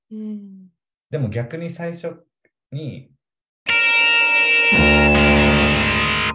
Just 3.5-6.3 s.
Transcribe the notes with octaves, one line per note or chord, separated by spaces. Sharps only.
A#4 E7
D2
G#3 A#4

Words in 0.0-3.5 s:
うん、でも逆に最初に、